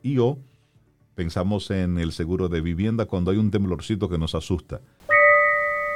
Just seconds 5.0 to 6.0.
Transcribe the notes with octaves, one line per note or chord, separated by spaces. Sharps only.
D5 D#6 A#6 B6 C#7